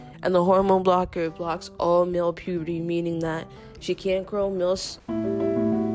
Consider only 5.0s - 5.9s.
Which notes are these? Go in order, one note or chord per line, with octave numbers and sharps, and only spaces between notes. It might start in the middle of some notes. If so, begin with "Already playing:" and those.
A2 E4
G3
G3 E4
A2
A2 F#4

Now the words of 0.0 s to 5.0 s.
And the hormone blocker blocks all male puberty, meaning that she can't grow males.